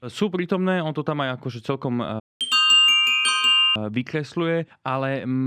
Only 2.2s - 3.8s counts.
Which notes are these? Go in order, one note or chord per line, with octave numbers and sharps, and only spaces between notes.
G7
C6 D#6 G6 F7
F7
D7
D#7
C6 D#6 G6 G7
F7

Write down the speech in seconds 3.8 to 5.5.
vykresluje, ale